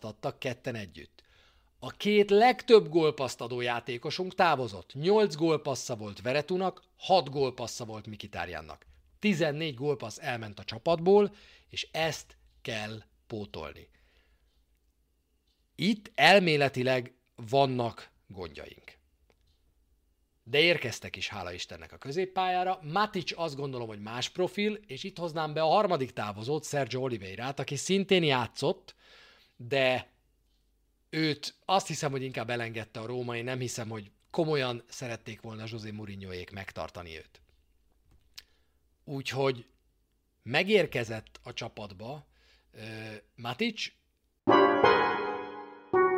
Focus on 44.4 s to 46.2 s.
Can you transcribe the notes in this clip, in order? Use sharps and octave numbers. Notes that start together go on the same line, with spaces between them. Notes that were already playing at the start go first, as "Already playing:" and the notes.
D4 F4 G4 C#5 B5
G#4 A#4 B4 F#5 G#5 C6
F#4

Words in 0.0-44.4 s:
adtak ketten együtt. A két legtöbb gólpaszt adó játékosunk távozott. 8 gólpassza volt Veretunak, 6 gólpassza volt Mikitárjánnak. 14 gólpassz elment a csapatból, és ezt kell pótolni. Itt elméletileg vannak gondjaink. De érkeztek is, hála Istennek a középpályára. Matic azt gondolom, hogy más profil, és itt hoznám be a harmadik távozót, Sergio Oliveirát, aki szintén játszott, de őt azt hiszem, hogy inkább elengedte a Róma, én nem hiszem, hogy komolyan szerették volna José Mourinhoék megtartani őt. Úgyhogy megérkezett a csapatba uh, Matic,